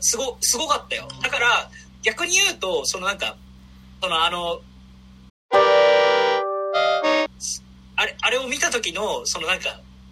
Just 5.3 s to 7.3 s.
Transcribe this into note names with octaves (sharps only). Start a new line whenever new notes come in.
G4 A#4 B4 D5 G5
D#5 F5
D#4 C#5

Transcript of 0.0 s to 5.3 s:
すご、すごかったよ。だから、逆に言うと、そのなんか、そのあの、